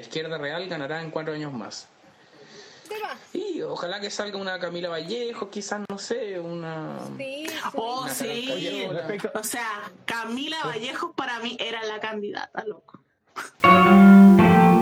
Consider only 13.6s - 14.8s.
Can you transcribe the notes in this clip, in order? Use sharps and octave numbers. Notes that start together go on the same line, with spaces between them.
F#3 F4 C#5
G3 F4
F3 A3 A#3 G4